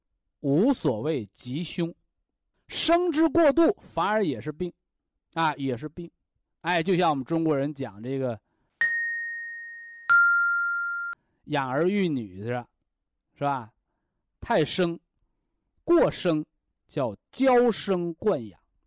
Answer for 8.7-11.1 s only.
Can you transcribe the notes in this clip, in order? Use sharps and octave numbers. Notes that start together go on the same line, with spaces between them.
A#6
F6